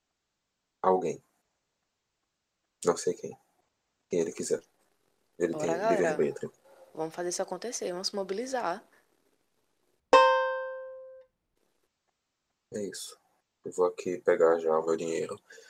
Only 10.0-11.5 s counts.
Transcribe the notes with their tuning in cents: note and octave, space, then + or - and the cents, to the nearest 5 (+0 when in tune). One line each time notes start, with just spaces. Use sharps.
C5 +0 A#5 -25